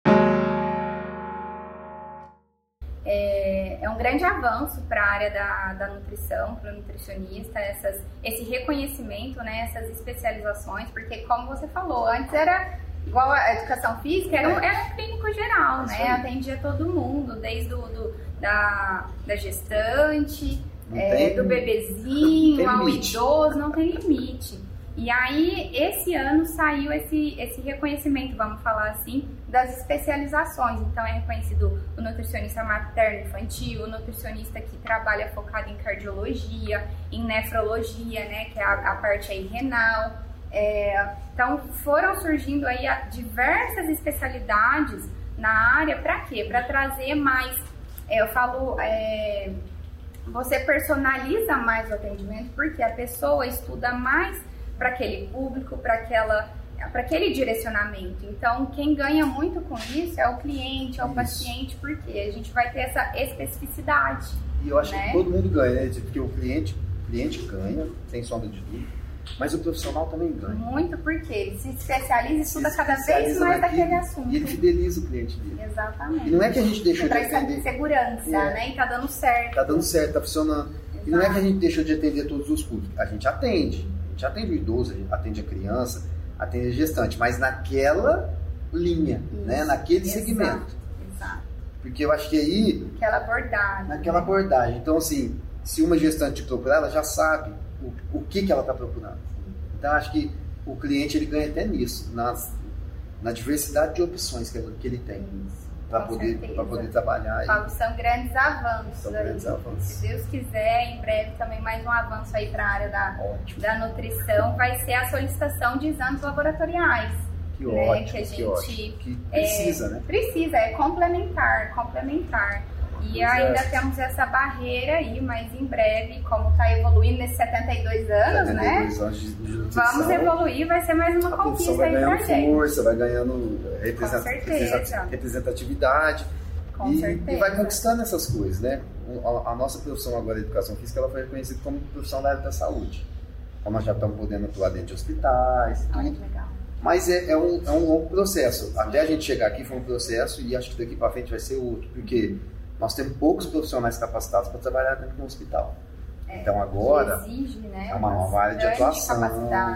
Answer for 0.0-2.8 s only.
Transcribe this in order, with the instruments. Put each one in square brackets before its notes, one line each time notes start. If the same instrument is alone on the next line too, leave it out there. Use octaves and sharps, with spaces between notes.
[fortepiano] D#2 F#3 G#3